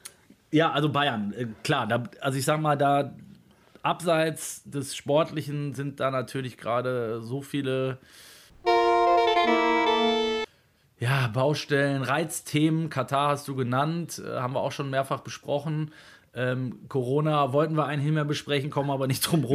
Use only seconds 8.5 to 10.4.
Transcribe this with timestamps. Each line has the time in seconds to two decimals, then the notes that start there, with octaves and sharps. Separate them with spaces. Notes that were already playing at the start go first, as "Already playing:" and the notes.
8.67 F4 A#4
9.07 C5
9.17 A#4
9.27 A4
9.36 F4
9.47 A#3 E4
9.86 A4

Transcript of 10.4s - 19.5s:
Ja, Baustellen, Reizthemen, Katar hast du genannt, äh, haben wir auch schon mehrfach besprochen. Ähm, Corona wollten wir einen mehr besprechen, kommen aber nicht drum rum.